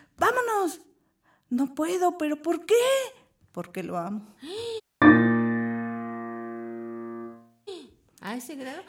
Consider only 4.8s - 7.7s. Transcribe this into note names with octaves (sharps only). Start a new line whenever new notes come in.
A#2 D#4 D6 A6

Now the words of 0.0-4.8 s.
vámonos. No puedo, pero ¿por qué? Porque lo amo.